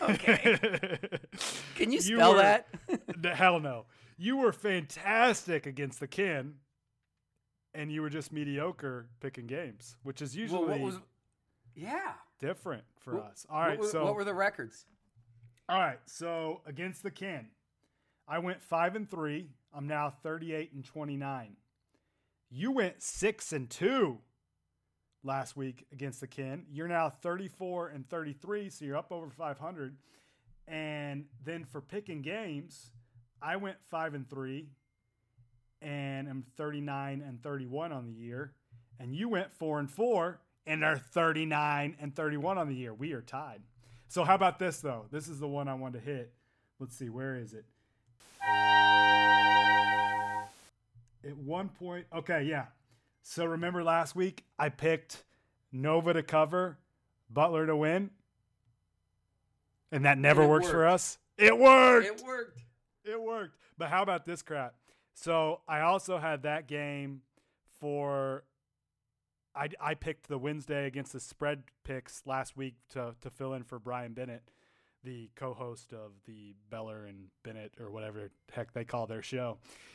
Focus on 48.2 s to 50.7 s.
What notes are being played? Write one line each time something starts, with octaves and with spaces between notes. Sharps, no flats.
G#2 G5 A#5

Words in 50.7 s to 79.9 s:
At one point, okay, yeah. So remember last week I picked Nova to cover, Butler to win, and that never And works for us. It worked. It worked. It worked. But how about this crap? So I also had that game for. I, I picked the Wednesday against the spread picks last week to, to fill in for Brian Bennett, the co host of the Beller and Bennett or whatever heck they call their show.